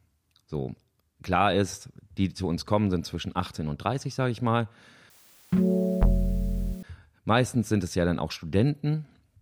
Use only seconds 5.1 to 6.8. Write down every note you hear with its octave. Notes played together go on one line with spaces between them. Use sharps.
F#3 A3
F1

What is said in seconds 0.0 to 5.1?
So, klar ist, die zu uns kommen, sind zwischen 18 und 30, sage ich mal.